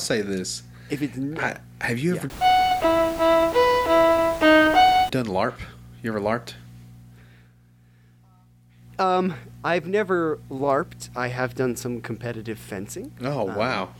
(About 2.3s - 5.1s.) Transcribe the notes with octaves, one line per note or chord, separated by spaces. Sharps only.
F#5
E4
E4
B4
E4
D#4
F#5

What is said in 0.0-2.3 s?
say this. If it's n- I, have you ever Yeah.